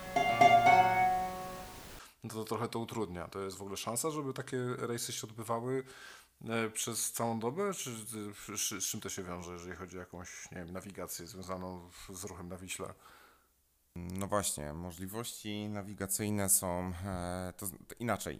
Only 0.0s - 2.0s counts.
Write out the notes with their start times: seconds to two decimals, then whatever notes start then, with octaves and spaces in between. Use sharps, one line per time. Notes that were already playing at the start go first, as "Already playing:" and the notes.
Already playing: F#3
0.16 F5
0.29 A#2
0.41 F5
0.66 F#3 F#5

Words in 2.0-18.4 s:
no to trochę to utrudnia. To jest w ogóle szansa, żeby takie rejsy się odbywały przez całą dobę, czy z czym to się wiąże, jeżeli chodzi o jakąś, nie wiem, nawigację związaną z ruchem na Wiśle? No właśnie, możliwości nawigacyjne są e, to, to, inaczej.